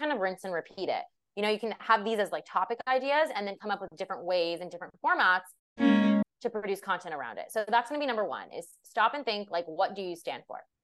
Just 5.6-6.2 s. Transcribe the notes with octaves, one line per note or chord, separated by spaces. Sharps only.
G#3 A#3 C#4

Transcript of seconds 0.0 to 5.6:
kind of rinse and repeat it. You know, you can have these as like topic ideas and then come up with different ways and different formats